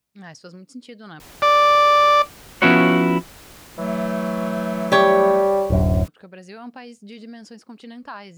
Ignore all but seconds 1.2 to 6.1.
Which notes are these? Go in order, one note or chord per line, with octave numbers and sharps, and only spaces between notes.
D5
F3 B3 C#4 E4 F#4 C#5
E3 F#3 A3
G3 G4 C#5
D1 F#2